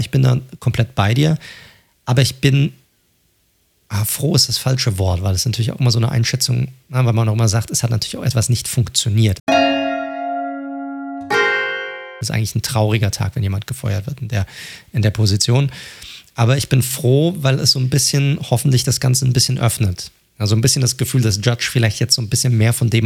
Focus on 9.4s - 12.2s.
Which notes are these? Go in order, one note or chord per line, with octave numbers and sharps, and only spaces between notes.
C#4 E5 F5 G#5 A#5
F#4 G#4 A#4 C5 G#5